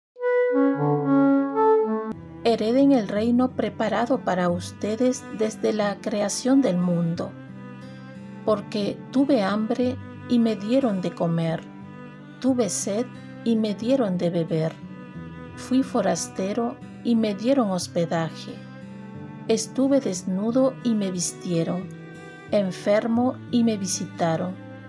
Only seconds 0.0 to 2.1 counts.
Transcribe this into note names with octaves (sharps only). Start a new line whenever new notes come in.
B4
C#4
D3
C#4
A4
A3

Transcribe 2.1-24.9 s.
hereden el reino preparado para ustedes desde la creación del mundo. Porque tuve hambre y me dieron de comer, tuve sed y me dieron de beber, fui forastero y me dieron hospedaje, estuve desnudo y me vistieron enfermo y me visitaron,